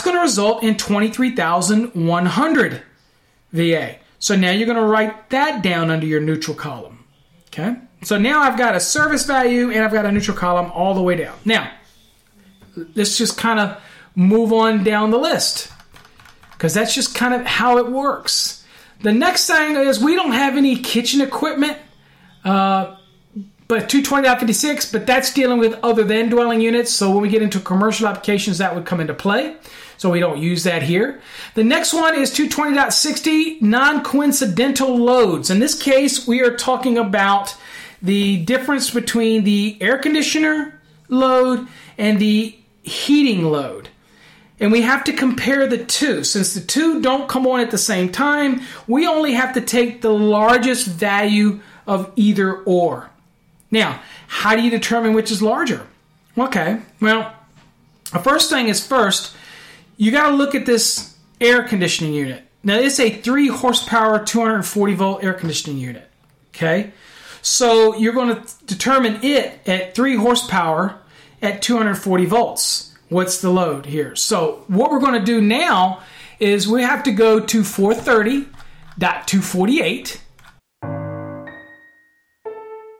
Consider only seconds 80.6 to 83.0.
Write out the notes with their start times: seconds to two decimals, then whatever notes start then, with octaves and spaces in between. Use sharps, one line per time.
80.83 G#1
81.47 A#6
82.45 A4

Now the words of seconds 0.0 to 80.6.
going to result in 23,100 VA. So now you're going to write that down under your neutral column. Okay? So now I've got a service value and I've got a neutral column all the way down. Now, let's just kind of move on down the list because that's just kind of how it works. The next thing is we don't have any kitchen equipment, uh, but 220.56, but that's dealing with other than dwelling units. So when we get into commercial applications, that would come into play. so we don't use that here. The next one is 220.60 non coincidental loads. In this case, we are talking about the difference between the air conditioner load and the heating load. And we have to compare the two. Since the two don't come on at the same time, we only have to take the largest value of either or. Now, how do you determine which is larger? Okay, well, the first thing is first, you got to look at this air conditioning unit. Now, it's a 3 horsepower, 240 volt air conditioning unit. Okay, so you're going to determine it at 3 horsepower at 240 volts. What's the load here? So, what we're going to do now is we have to go to 430.248.